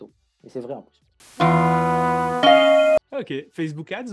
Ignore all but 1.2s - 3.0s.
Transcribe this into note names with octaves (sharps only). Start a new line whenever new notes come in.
E2 B3 F4
C#4 D#5 F5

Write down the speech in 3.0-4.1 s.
Ok. Facebook Ads